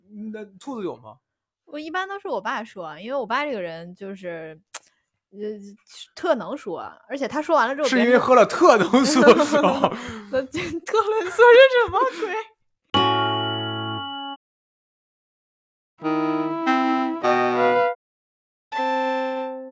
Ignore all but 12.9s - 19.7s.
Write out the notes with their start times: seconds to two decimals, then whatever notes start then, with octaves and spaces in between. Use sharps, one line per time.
12.94 A2 C#4 F#4 F#7
16.03 D#3 E4
16.67 C4
17.24 B2 D#5 G5
17.56 B4 F5
18.72 C4 A5